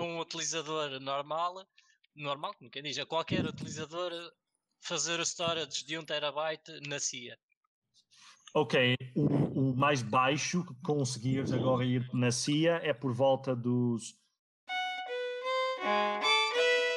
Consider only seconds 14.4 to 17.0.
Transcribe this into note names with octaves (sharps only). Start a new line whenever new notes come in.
F#5
B4
C5
G#3 F#4
A4 D6
B4 E5